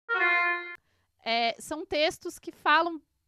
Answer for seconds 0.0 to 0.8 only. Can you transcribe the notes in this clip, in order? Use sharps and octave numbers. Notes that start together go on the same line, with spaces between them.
A#4
F#4
F4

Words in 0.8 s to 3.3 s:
é, são textos que falam